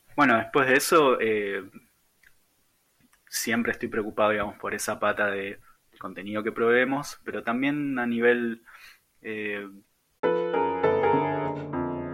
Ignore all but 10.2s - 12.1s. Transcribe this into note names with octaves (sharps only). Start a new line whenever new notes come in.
F3 A4 B4
F#2 G#4 A#4
G1 A4 B4
G#4 A#4
D3
F#1
F2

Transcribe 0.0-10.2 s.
bueno, después de eso, eh, siempre estoy preocupado, digamos, por esa pata de contenido que proveemos, pero también a nivel eh,